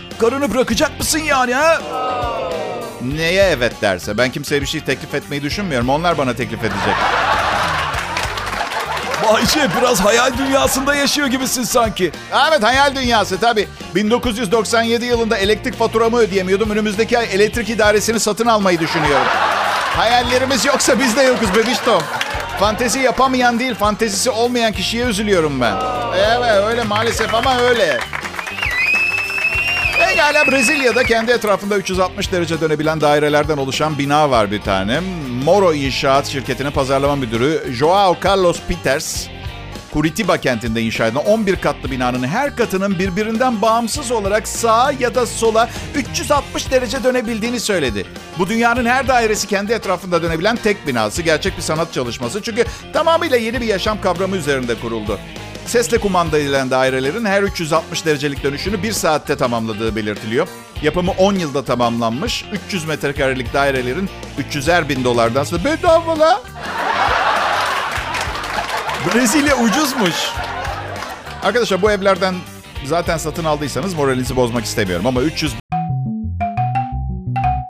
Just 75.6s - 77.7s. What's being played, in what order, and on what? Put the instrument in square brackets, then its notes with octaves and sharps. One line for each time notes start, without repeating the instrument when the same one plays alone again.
[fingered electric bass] E3 [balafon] F#5
[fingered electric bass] C3
A3
F2
[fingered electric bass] G#3 [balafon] F5
[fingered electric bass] B2 [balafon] F#5
[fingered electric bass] B3 [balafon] G5
[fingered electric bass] C2
F#3
B2
[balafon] G5
[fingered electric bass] C2 [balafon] F#5